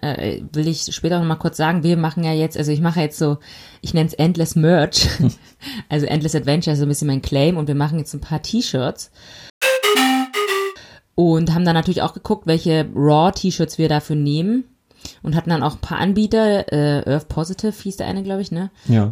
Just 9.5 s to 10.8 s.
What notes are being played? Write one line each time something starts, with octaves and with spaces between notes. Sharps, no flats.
C5
G#4
C4
G#4
G4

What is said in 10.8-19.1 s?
und haben dann natürlich auch geguckt, welche Raw-T-Shirts wir dafür nehmen und hatten dann auch ein paar Anbieter, äh, Earth Positive hieß der eine, glaube ich, ne? Ja.